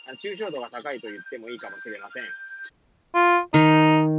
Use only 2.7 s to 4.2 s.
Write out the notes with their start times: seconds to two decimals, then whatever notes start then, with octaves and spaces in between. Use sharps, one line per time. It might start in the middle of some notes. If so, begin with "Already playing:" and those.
3.15 F4
3.54 D#3 D#4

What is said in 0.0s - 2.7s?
あの抽象度が高いと言ってもいいかもしれません。